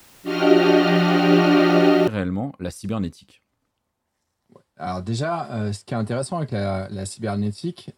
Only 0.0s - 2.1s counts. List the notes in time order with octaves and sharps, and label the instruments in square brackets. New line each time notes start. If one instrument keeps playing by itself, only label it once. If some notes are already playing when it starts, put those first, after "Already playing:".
[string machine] F3 D4 F#4 G4 D#5 F6